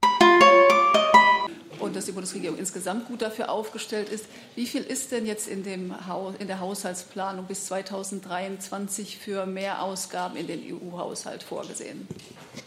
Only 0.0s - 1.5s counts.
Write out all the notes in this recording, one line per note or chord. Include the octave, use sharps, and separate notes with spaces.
B5
F4
C#5
D6
D#5
B5